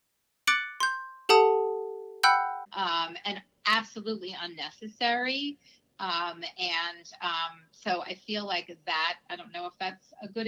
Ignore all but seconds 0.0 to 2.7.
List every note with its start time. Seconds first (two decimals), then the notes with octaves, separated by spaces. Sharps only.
0.47 D6 F#6 A6 C#7 D7 F#7
0.80 C6 G6
1.29 G4 A4 F#5 A5 D#6
2.23 F#5 G5 B5 E6 F#6 G6